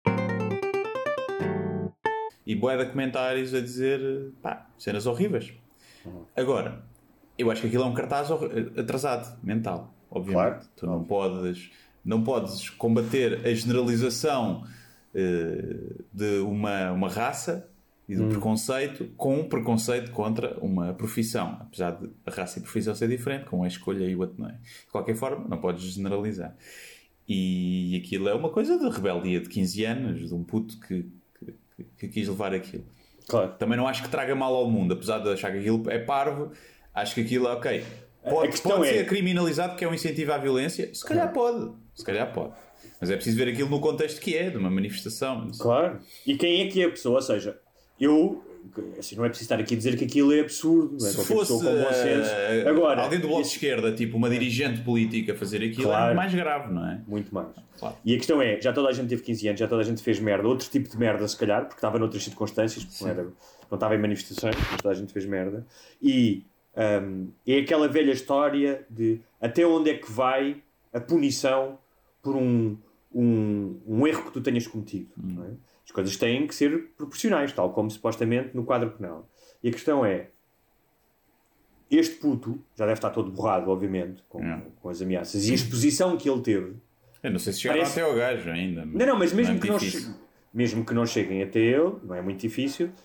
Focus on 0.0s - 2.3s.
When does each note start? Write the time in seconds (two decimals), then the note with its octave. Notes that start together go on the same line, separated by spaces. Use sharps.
0.07 A2 F#3 C4 A#4
0.18 C5
0.29 A#4
0.40 A4
0.51 G4
0.62 G4
0.74 G4
0.84 A4
0.95 C5
1.06 D5
1.18 C5
1.29 G4
1.39 G2 D#3 F#3 A3
2.06 A4